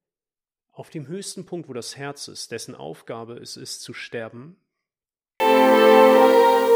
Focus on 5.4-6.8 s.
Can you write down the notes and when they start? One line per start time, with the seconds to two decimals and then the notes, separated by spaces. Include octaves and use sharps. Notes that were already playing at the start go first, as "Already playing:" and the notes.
Already playing: A3 C4 E4 G4 A4
5.73 A4
6.18 A#4